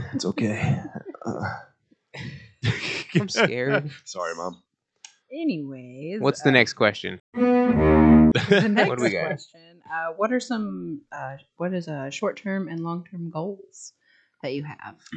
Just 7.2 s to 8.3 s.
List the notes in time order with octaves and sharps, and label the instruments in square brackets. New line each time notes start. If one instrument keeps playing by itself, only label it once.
[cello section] B3
D#2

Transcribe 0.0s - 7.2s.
It's okay. Uh, I'm scared. Sorry, mom. Anyways, What's the uh, next question?